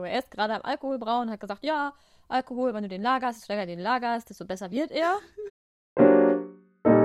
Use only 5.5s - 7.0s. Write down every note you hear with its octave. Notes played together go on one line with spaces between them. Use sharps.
F#3 A#3 D4 G4 C5
A#2 G3 A#3 D#4 A4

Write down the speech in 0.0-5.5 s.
Er ist gerade am Alkoholbrauen und hat gesagt, ja, Alkohol, wenn du den lagerst, desto länger den lagerst, desto besser wird er.